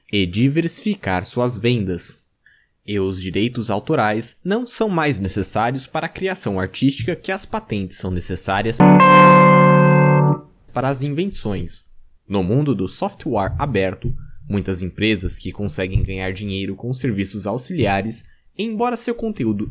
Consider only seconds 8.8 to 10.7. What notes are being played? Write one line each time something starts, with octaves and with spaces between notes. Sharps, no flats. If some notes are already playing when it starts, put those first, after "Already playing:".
Already playing: D3 F#3 B3 D4
C5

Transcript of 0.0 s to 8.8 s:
e diversificar suas vendas. E os direitos autorais não são mais necessários para a criação artística que as patentes são necessárias